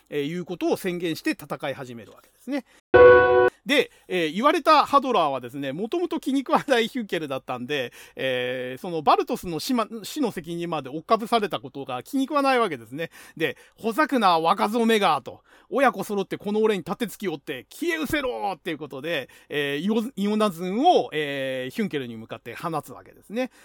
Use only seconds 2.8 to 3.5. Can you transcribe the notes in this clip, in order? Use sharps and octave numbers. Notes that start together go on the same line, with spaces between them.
F#4 B4